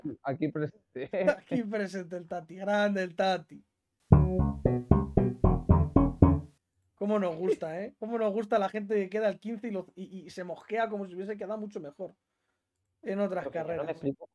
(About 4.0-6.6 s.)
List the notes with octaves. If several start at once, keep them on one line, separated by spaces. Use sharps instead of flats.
D2 D3 F#3
C#2
B2
C#2 G3
B2 G3
E1 F#3
E2 D3 G3
E1 C#4
E2 D3 C#4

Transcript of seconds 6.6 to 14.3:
Cómo nos gusta, ¿eh? Cómo nos gusta la gente que queda el 15 y, y se mosquea como si hubiese quedado mucho mejor en otras carreras.